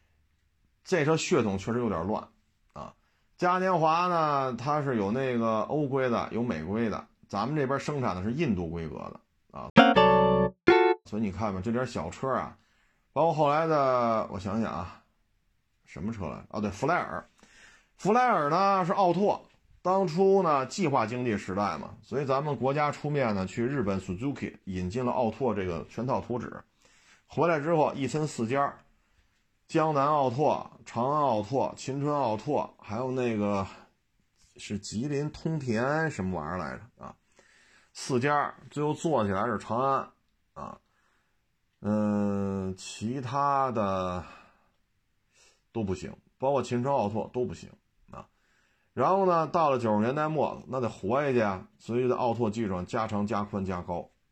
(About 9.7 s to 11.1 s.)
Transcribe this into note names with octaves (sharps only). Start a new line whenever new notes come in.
A#3 C4 C#4 F5 F#5
C2 F#3 A4 C#5 D5 A5
F4 F#4 A4